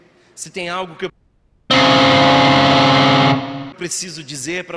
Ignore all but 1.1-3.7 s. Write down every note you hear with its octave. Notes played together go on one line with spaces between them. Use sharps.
C#3 C4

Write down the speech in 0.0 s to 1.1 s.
se tem algo que eu